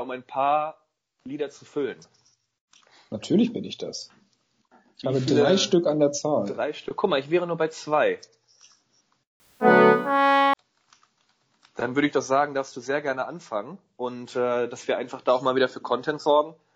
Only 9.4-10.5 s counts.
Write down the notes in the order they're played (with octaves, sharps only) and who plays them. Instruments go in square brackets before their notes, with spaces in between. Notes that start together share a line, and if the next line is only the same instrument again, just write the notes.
[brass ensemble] D3 F#3 A3 B3
C#4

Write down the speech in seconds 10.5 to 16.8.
Dann würde ich doch sagen, darfst du sehr gerne anfangen und äh, dass wir einfach da auch mal wieder für Content sorgen,